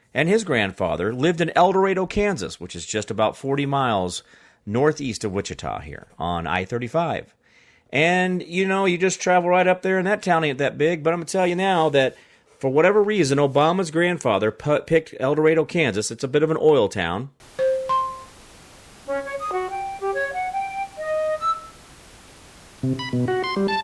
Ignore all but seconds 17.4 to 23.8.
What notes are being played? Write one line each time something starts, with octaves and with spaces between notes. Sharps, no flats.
C5
C6
C#4
C#5
D#6
F#4
G5
G4
C#5
F#5
G5
D#5
E6
C3
B5
B2
F#4
C6
G3
A5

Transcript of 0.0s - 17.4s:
and his grandfather lived in El Dorado, Kansas, which is just about 40 miles northeast of Wichita here on I-35. And you know, you just travel right up there, and that town ain't that big. But I'm gonna tell you now that for whatever reason, Obama's grandfather picked El Dorado, Kansas. It's a bit of an oil town.